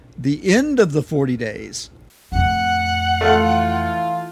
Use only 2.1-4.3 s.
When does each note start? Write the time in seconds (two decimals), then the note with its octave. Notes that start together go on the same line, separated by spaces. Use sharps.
2.32 F2 A2 F#5
3.21 E3 A3 E4 F4 F5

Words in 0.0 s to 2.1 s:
the end of the 40 days,